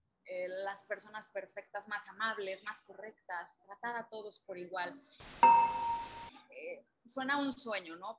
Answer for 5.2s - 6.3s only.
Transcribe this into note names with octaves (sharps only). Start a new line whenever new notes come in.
A#5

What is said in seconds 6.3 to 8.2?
Eh, suena un sueño, ¿no?